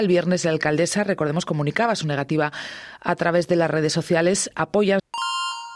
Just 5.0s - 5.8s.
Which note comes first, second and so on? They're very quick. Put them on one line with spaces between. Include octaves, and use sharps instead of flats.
A#5 C6 F6